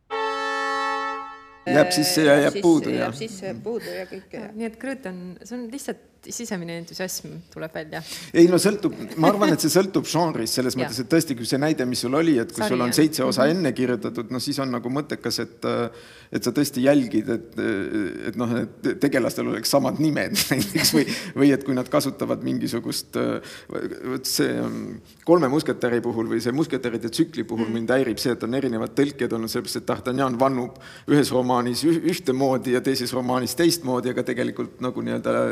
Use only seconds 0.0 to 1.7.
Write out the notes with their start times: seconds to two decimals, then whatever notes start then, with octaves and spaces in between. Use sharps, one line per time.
0.11 C#4 A4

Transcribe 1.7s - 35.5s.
jääb sisse ja jääb puudu. jääb sisse, jääb puudu ja kõike. nii et Gröt on, see on lihtsalt sisemine entusiasm tuleb välja. ei no sõltub, ma arvan, et see sõltub žanrist selles mõttes, et tõesti, kui see näide, mis sul oli, et kui Sari, sul on seitse osa mm -hmm. enne kirjutatud, no siis on nagu mõttekas, et et sa tõesti jälgid, et, et noh, et tegelastel oleks samad nimed näiteks või, või et kui nad kasutavad mingisugust, vot see kolme musketäri puhul või see musketäride tsükli puhul mm mind häirib see, et on erinevad tõlked olnud, sellepärast et D'Artagnan vannub ühes romaanis ühtemoodi ja teises romaanis teistmoodi, aga tegelikult nagu nii-öelda